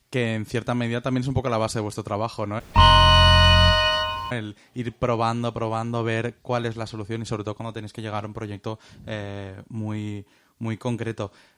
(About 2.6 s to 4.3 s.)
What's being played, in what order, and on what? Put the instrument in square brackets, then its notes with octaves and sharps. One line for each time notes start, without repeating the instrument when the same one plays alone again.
[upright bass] F1 F2 [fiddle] D#5 F#6 [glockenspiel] A#5 C6 G7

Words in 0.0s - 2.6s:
que en cierta medida también es un poco la base de vuestro trabajo, ¿no?